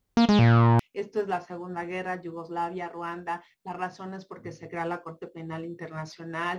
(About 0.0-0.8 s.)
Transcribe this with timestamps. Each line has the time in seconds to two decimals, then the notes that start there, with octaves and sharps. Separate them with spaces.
0.17 A#3
0.29 G#3
0.39 A#2